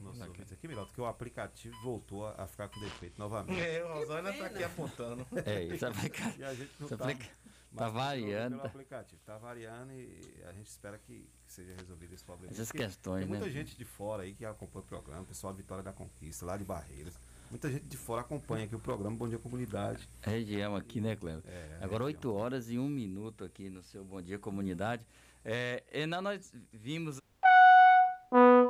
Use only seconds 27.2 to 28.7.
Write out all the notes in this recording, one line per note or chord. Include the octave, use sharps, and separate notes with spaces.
F#5
B3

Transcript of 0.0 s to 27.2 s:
nossos ouvintes aqui, Miraldo, que o aplicativo voltou a, a ficar com defeito novamente. É, o Rosana tá aqui apontando. É, esse aplicativo. E a gente não tá, aplica- mais tá variando. Pelo aplicativo. Tá variando e a gente espera que seja resolvido esse problema. Essas Porque questões, Tem muita né? gente de fora aí que acompanha o programa, o pessoal Vitória da Conquista, lá de Barreiras. Muita gente de fora acompanha aqui o programa Bom Dia Comunidade. Região aqui, né, Cleber? É, Agora 8 horas e 1 minuto aqui no seu Bom Dia Comunidade. É, Enan, nós vimos